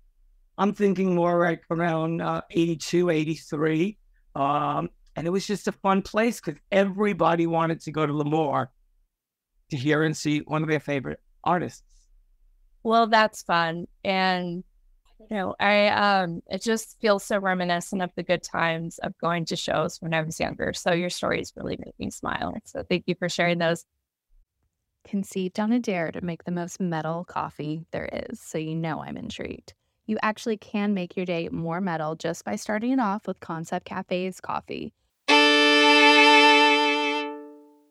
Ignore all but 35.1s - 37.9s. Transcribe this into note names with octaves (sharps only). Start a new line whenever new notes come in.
D4 A4